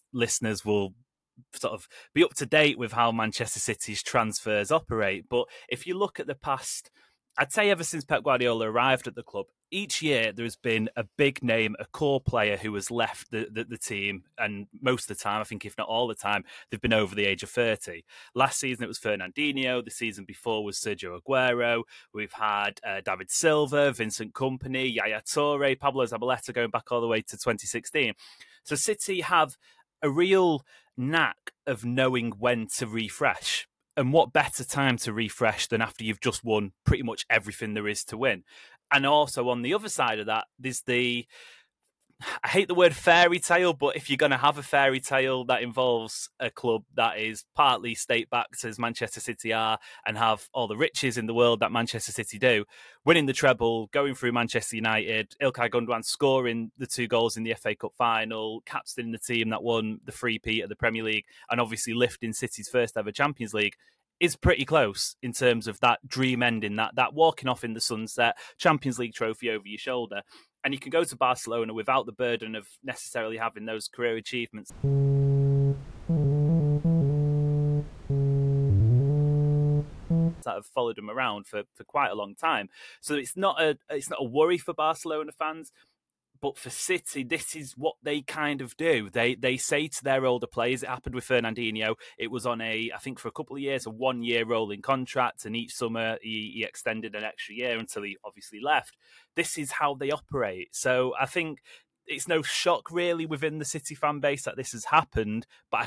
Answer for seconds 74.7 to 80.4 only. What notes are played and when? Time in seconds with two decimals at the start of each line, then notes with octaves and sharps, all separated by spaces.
74.84 C#3
76.09 E3
76.17 D3
76.24 C#3
76.32 D3
76.49 E3
76.59 D3
76.84 E3
77.01 C#3
77.09 D3
78.10 C#3
78.70 G2
78.80 A2
78.90 B2
79.00 C#3
79.09 D3
80.10 E3